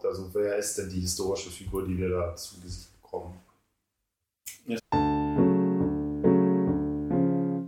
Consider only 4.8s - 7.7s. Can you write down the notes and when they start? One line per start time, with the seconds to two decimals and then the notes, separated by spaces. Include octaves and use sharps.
4.92 D2 A5
5.36 C#3 F#3 A3
5.80 D2
6.24 C#3 F#3 A3
6.67 D2
7.10 C#3 F3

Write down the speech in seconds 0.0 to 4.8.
Also wer ist denn die historische Figur, die wir da zu Gesicht bekommen? Das